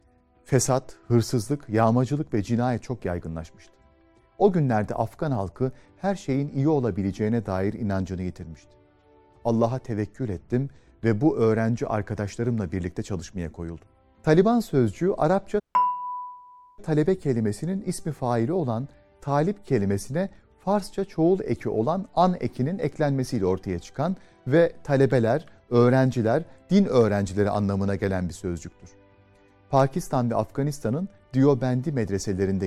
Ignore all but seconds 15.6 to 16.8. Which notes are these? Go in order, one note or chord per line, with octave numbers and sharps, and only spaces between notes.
B5